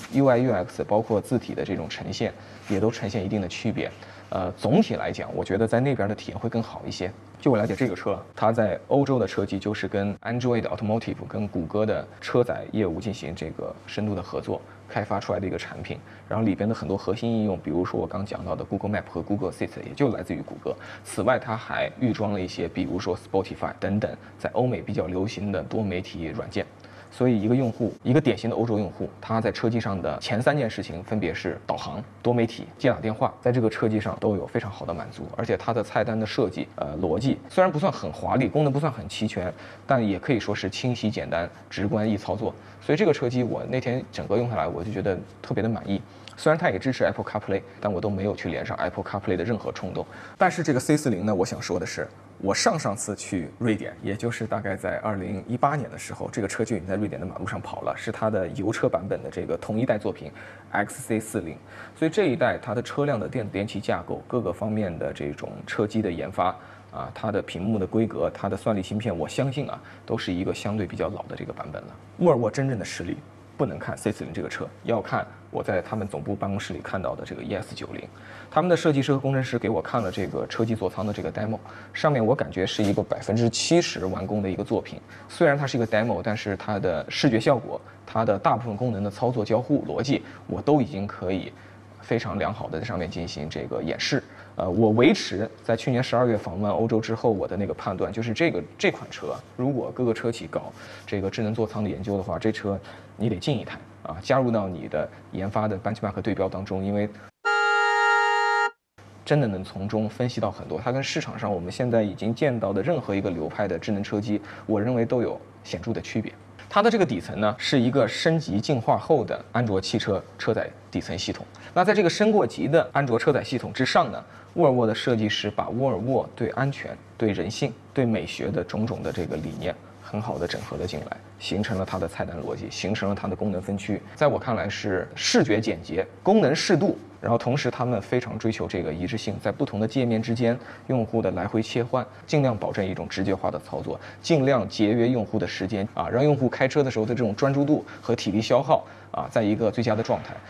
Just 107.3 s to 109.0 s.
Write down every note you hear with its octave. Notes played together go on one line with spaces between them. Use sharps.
G#4 A#4 A#5 F6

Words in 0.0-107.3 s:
UI、UX，包括字体的这种呈现，也都呈现一定的区别。呃，总体来讲，我觉得在那边的体验会更好一些。据我了解，这个车它在欧洲的车机就是跟 Android Automotive、跟谷歌的车载业务进行这个深度的合作，开发出来的一个产品。然后里边的很多核心应用，比如说我刚讲到的 Google Map 和 Google s i t 也就来自于谷歌。此外，它还预装了一些，比如说 Spotify 等等，在欧美比较流行的多媒体软件。所以，一个用户，一个典型的欧洲用户，他在车机上的前三件事情分别是导航、多媒体、接打电话，在这个车机上都有非常好的满足。而且它的菜单的设计，呃，逻辑虽然不算很华丽，功能不算很齐全，但也可以说是清晰、简单、直观、易操作。所以这个车机我那天整个用下来，我就觉得特别的满意。虽然它也支持 Apple CarPlay，但我都没有去连上 Apple CarPlay 的任何冲动。但是这个 C40 呢，我想说的是。我上上次去瑞典，也就是大概在二零一八年的时候，这个车就已经在瑞典的马路上跑了，是它的油车版本的这个同一代作品，XC40。所以这一代它的车辆的电子电器架构，各个方面的这种车机的研发，啊，它的屏幕的规格，它的算力芯片，我相信啊，都是一个相对比较老的这个版本了。沃尔沃真正的实力。不能看 C40 这个车，要看我在他们总部办公室里看到的这个 ES90。他们的设计师和工程师给我看了这个车机座舱的这个 demo，上面我感觉是一个百分之七十完工的一个作品。虽然它是一个 demo，但是它的视觉效果、它的大部分功能的操作交互逻辑，我都已经可以 非常良好的在上面进行这个演示。呃，我维持在去年十二月访问欧洲之后，我的那个判断就是这个这款车，如果各个车企搞这个智能座舱的研究的话，这车 你得进一台啊，加入到你的研发的 benchmark 对标当中，因为